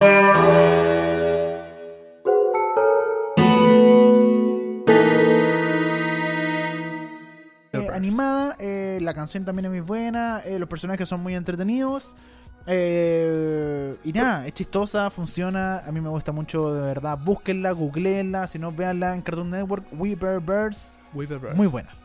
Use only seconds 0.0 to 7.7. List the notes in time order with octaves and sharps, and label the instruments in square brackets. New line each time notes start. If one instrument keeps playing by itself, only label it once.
[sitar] G3
E2
[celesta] F#4 G#4 B4 C5 F#5
A5 E6 C#7
A4 A#4 C#5 G#5 A#5 F6
[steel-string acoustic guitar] A3 B3 F#4 B4
[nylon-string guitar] E3 A#3 A4 [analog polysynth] D#4 B6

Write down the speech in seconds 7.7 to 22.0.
animada, eh, la canción también es muy buena, los personajes son muy entretenidos. Eh, y nada, es chistosa, funciona, a mí me gusta mucho de verdad. Búsquenla, googleenla, si no, véanla en Cartoon Network, Weaver Birds, Weaver Birds. muy buena.